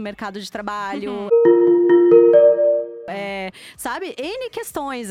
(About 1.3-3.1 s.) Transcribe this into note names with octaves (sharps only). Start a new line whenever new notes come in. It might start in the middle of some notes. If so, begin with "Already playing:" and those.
Already playing: A#4
F4
F4
F4
A#4
D5